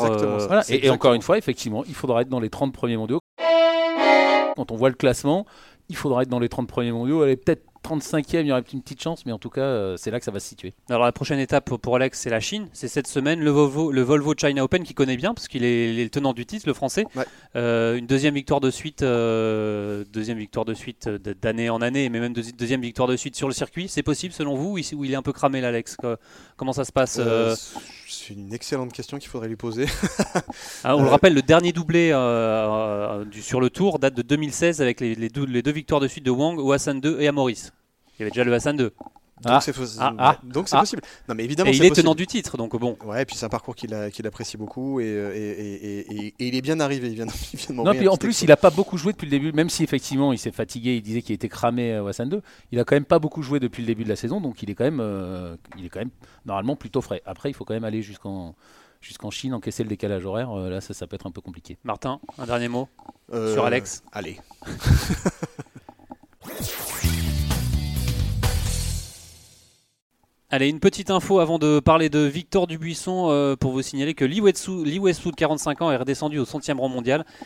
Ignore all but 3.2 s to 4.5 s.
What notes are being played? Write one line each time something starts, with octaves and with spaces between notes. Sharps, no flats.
E4
C#4 D#4 F#4 G#4 D5 D#5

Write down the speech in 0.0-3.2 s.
euh. Voilà. Et, et encore une fois, effectivement, il faudra être dans les 30 premiers mondiaux.